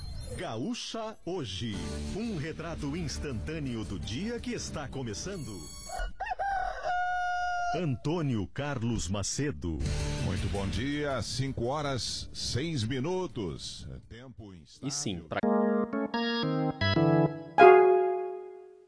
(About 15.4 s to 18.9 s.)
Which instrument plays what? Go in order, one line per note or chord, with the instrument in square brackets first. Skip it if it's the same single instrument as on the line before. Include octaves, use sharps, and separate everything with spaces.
[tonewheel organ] G#3 A#3
A3 C#4
A#3 A#5 G#6
D#3 C4
G2 E5 B5 G#6
D3 E3 E4
[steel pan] F#4 G#4 F5 G#5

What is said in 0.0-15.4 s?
Gaúcha Hoje, um retrato instantâneo do dia que está começando. Antônio Carlos Macedo. Muito bom dia, 5 horas 6 minutos. É tempo instável. E sim, para